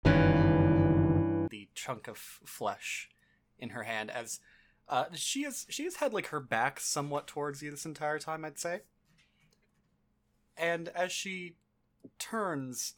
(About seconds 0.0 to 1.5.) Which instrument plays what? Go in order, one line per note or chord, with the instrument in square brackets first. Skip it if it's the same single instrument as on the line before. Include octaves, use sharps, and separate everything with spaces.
[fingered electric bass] F#1 D#3 [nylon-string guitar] G2 E3 C#4